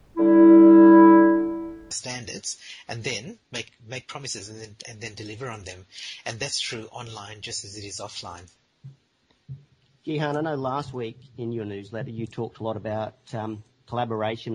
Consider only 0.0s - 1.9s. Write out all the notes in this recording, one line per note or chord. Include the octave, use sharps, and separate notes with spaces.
D3 G3 E4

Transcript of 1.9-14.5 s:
standards and then make make promises and then and then deliver on them, and that's true online just as it is offline. Gihan, I know last week in your newsletter you talked a lot about um, collaboration